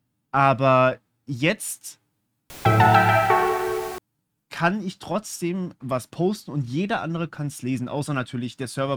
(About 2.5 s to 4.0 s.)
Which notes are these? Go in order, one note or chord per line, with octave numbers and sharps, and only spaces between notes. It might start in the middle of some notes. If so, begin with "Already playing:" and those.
A2 F#3 E5 G5
F#5 A5
E5 G5
E5 G5
F#4 A4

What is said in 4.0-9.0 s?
kann ich trotzdem was posten und jeder andere kann es lesen, außer natürlich der Server,